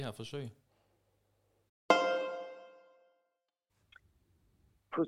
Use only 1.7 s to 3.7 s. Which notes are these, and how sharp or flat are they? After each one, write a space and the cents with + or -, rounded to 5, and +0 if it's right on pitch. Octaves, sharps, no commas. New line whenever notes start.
C5 +0 F5 +0